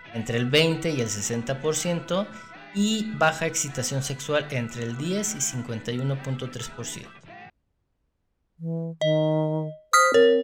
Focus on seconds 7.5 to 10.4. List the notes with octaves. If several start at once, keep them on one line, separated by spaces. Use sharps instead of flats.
E3
D#3 D#5
C5 D#6 F6 B6
C4 A#4 C#5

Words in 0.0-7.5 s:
entre el 20 y el 60%, y baja excitación sexual entre el 10 y 51.3%